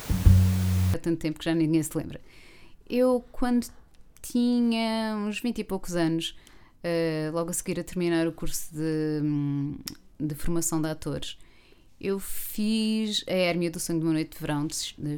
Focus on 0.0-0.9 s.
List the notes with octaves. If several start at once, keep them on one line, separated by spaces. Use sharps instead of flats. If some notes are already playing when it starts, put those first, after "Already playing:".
F#2
F#2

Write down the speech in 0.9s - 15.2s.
há tanto tempo que já ninguém se lembra. Eu, quando tinha uns 20 e poucos anos, uh, logo a seguir a terminar o curso de, de formação de atores, eu fiz a Hérmia do Sangue de uma Noite de Verão de